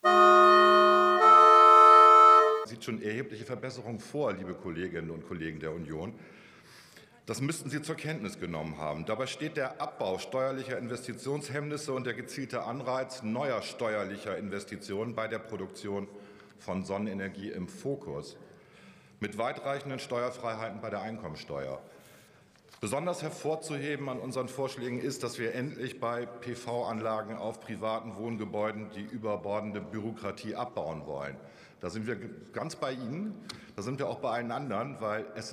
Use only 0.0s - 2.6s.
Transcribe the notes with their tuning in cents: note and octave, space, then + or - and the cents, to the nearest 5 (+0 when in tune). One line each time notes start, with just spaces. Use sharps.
G#3 +0 F#4 -45 D#5 +0
F4 +0 A4 +0 D#5 +0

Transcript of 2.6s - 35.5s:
sieht schon erhebliche Verbesserungen vor, liebe Kolleginnen und Kollegen der Union. Das müssten Sie zur Kenntnis genommen haben. Dabei steht der Abbau steuerlicher Investitionshemmnisse und der gezielte Anreiz neuer steuerlicher Investitionen bei der Produktion von Sonnenenergie im Fokus mit weitreichenden Steuerfreiheiten bei der Einkommensteuer. Besonders hervorzuheben an unseren Vorschlägen ist, dass wir endlich bei PV-Anlagen auf privaten Wohngebäuden die überbordende Bürokratie abbauen wollen. Da sind wir ganz bei Ihnen, da sind wir auch bei allen anderen, weil es